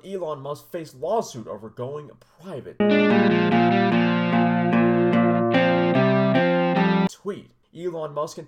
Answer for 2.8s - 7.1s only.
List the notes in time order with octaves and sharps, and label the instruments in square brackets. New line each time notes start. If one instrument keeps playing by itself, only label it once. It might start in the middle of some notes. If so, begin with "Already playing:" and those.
Already playing: [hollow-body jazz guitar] A#2 G#3
[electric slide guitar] D4
[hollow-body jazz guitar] A#2 [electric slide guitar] G3
[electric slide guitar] F3
[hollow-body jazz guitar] A#2 [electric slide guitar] F3
[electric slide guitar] G3
[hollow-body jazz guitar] A#2 [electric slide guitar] F3
[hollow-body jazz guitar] A#2
A#2
A#2
[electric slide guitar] F3 [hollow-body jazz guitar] C4
[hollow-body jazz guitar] C3 [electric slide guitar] G3
[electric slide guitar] F3 [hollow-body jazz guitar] C4
[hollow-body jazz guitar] F2 [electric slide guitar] G3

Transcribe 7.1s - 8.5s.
tweet. Elon Musk and